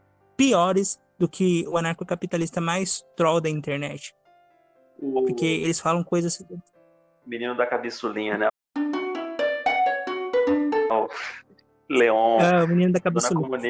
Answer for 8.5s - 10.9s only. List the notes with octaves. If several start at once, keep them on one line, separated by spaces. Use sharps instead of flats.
D4
F#4
E4
D5
F#5
C#5
F#4
B4
D4
A4